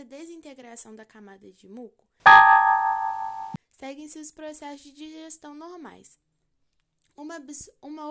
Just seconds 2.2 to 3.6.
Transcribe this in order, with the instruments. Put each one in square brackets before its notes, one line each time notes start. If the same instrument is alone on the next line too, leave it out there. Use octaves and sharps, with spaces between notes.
[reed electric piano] G5 A5 A#5 D6 D#6 G#6